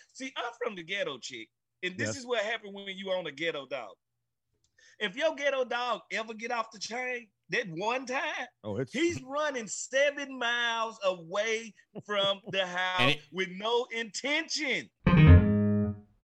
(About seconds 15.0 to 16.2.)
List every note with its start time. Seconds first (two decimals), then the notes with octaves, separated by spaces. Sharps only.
15.07 F3
15.17 D#3
15.27 F2
15.37 G#2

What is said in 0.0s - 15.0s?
See, I'm from the ghetto, chick, and this Yes. is what happened when you own a ghetto dog. If your ghetto dog ever get off the chain, that one time, Oh, it's he's running seven miles away from the house it- with no intention.